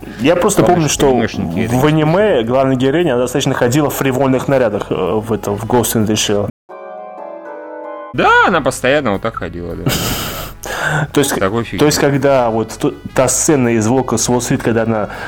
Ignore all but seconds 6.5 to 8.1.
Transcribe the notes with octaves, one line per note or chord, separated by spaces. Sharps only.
F#3 G#3 G5 D6
C5
E4 G#4 D5 A5
D#4 A4 B4
D5 G#5 C6